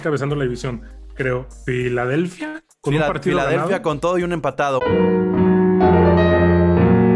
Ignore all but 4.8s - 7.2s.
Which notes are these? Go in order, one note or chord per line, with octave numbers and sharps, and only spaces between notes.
B4
G#2 F#3 A#4
G#2 F#3
F2 F3 G#3 F#4
A#4
D5
D#5
F2 F3 G#3
A#2 F#3